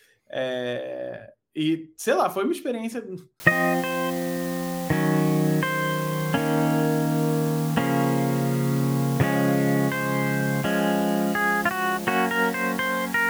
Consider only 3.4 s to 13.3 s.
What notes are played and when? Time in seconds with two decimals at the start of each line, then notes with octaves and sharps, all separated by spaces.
3.47 F3 C4 D#5
3.84 C5
4.90 D#3 F#3 C#4
5.63 C5
6.34 D#3 A#3 C#4
7.77 C#3 F3 A#3 C#4
9.20 C#3 F3 G#3 C#4
9.92 C5
10.64 F3 G#3 C#4
11.35 G#4
11.65 F4
11.71 F#4
12.07 F#3 A#3 C#4 F#4
12.31 A#4
12.54 C5
12.79 C5
13.14 A#4